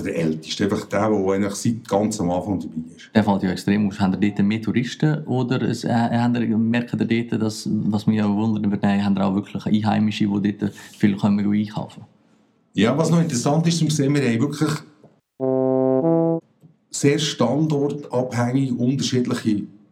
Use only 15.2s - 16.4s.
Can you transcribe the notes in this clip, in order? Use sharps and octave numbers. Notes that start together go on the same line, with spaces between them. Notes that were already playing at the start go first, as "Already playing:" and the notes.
C3
E3